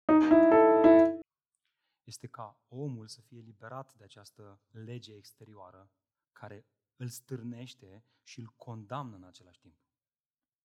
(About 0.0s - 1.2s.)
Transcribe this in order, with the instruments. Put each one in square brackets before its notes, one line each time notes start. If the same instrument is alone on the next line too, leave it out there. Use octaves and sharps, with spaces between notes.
[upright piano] D#4
E4
A4
E4